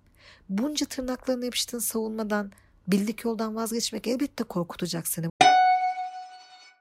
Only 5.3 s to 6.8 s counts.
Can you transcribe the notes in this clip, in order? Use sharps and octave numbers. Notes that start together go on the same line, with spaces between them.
F#5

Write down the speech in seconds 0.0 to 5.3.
Bunca tırnaklarına yapıştığın savunmadan bildik yoldan vazgeçmek elbette korkutacak seni.